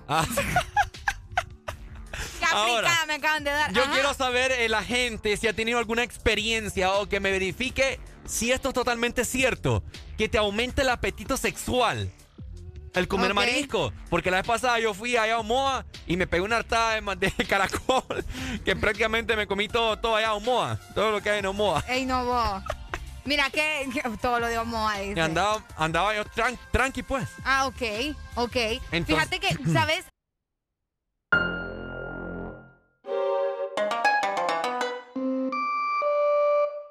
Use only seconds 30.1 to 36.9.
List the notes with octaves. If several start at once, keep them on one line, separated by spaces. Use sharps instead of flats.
F1 F6
G4 A#4 C5 C#5
G#3
A#3
G#5
G3
F3
E3
B3
B4
C4
D6
D5